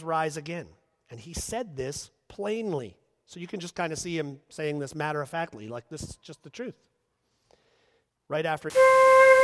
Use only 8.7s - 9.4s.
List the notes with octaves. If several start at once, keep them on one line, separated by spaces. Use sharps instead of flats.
C5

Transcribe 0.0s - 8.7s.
rise again. And he said this plainly. So you can just kind of see him saying this matter of factly, like this is just the truth. Right after